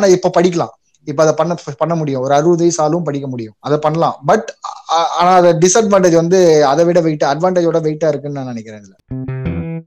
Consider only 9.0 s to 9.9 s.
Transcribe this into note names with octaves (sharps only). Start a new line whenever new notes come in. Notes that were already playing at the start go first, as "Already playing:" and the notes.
C3
C3
F2 E3